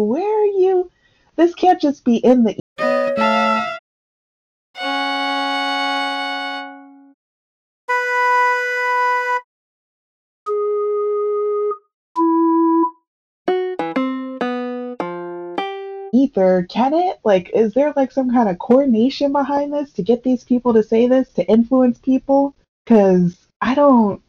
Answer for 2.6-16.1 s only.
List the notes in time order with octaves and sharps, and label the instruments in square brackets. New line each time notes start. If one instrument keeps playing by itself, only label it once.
[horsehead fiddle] B3 D#5 [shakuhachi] C#5
[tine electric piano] A3 A5 [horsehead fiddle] E5 F5 [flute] E6
[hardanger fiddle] C#4 F#5
[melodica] B4 B5
[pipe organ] G#4
E4
[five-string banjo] F#4
E3
C4
B3
F3
G4